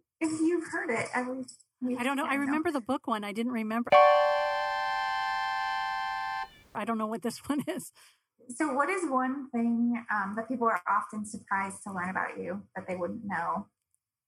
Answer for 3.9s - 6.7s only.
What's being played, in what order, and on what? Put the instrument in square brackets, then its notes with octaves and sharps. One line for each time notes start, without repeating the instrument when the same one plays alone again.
[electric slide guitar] D5 [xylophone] F#5 C#6 [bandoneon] G5 A5 C6